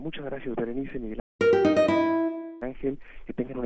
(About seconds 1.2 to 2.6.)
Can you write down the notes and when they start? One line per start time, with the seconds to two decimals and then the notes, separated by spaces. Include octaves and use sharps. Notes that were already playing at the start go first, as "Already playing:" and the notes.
1.41 A#4
1.53 G4
1.65 D#4
1.76 D#5
1.88 E4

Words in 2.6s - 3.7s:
Ángel, que tengan un